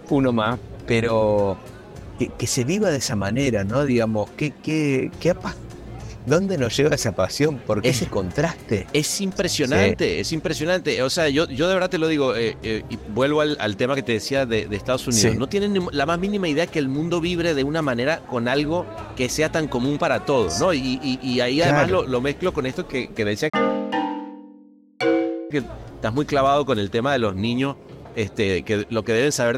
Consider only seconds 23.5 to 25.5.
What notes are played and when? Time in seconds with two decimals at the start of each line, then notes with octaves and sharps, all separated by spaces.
23.54 G#3 B3 D4 A#4 C5
23.92 D4 D#4 B4 G5 A#5
25.01 E4 A#4 C5 F#5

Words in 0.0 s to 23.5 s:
Uno más, pero que, que se viva de esa manera, ¿no? Digamos, ¿qué, qué, qué ha pas- ¿dónde nos lleva esa pasión? ¿Por qué Es- ese contraste? Es impresionante, es impresionante. O sea, yo, yo de verdad te lo digo, eh, eh, y vuelvo al, al tema que te decía de, de Estados Unidos. Sí. No tienen la más mínima idea que el mundo vibre de una manera con algo que sea tan común para todos, ¿no? Y, ahí además lo, mezclo con esto que, que decía